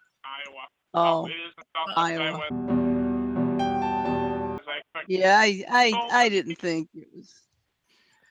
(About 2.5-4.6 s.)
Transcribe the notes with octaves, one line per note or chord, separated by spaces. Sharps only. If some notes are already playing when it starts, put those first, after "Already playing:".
Already playing: E2 B2 G3
E2 B2 G3
E2 B2 G3
G5
A5
E2 B2 G3 A5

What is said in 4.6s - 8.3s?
I yeah, I I, I didn't think it was.